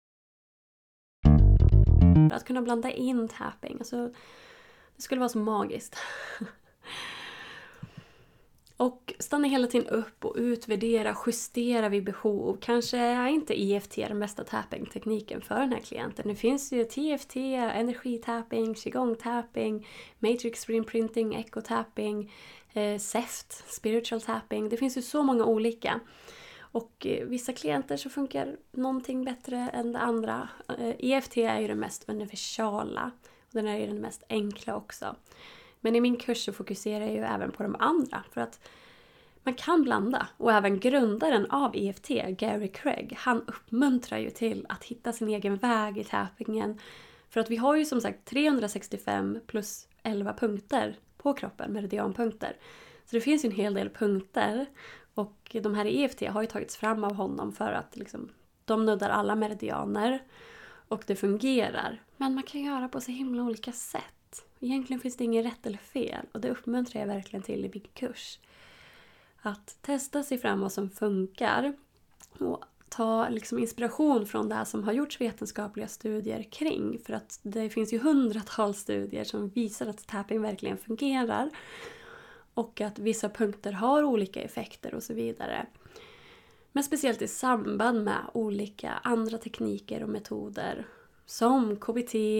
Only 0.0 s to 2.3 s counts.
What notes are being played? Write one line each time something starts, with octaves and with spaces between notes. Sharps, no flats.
D2
G1
D#1
G#1
D#1
F2
D#3